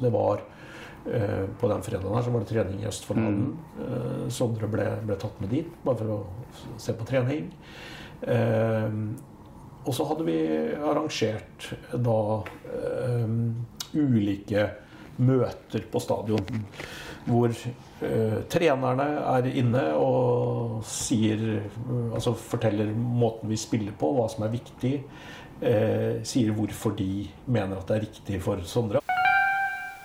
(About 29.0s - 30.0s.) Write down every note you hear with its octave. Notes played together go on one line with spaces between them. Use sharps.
F#5
F6
G5